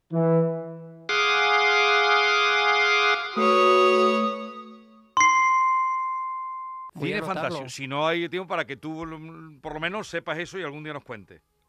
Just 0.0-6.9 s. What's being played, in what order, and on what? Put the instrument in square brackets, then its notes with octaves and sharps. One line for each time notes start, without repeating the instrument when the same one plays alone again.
[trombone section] E3
[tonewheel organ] G#4 F5 F#5 C6 D6 D#6
[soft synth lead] A3 [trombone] F#4 [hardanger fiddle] B4 C#5 [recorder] D#6
[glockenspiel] C6 C7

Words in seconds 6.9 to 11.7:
Cine fantasio. Si no hay tiempo para que tú por lo menos sepas eso y algún día nos cuentes.